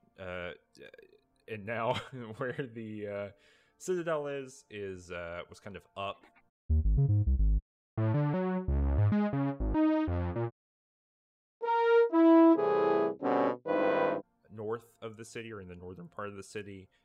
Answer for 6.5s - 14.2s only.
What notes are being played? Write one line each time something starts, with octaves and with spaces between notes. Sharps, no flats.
D#2
G#1
C#3
G#2
C2
G#1
A2
D3
F#3
C#2
G#2
G#3
C#3
G#1
D#4
F2
A#2
A#4
E4
C2 A2 C3 E3 A3 G#4
B2 D3 G3 C4 C#4
G#1 G2 D#3 E4 B4 C5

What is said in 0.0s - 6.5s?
uh, and now where the uh, Citadel is is uh, was kind of up